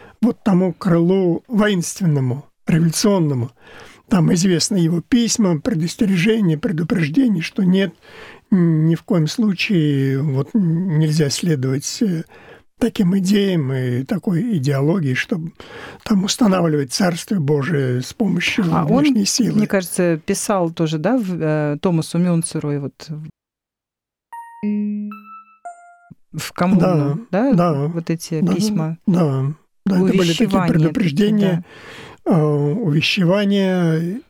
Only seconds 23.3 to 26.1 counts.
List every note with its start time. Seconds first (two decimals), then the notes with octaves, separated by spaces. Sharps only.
24.33 A#5
24.63 G#3
25.11 E6
25.65 F5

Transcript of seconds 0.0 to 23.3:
вот тому крылу воинственному, революционному. Там известны его письма, предостережения, предупреждения, что нет, ни в коем случае вот нельзя следовать э, таким идеям и такой идеологии, чтобы там устанавливать Царствие Божие с помощью а внешней он, силы. Мне кажется, писал тоже, да, в, э, Томасу Мюнцеру и вот